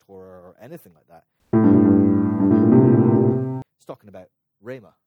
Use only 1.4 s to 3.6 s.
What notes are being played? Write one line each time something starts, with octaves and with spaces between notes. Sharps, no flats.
A2
G2
A2
G2
G2
A2
A#2
C3
A#2
A2
A#2
C3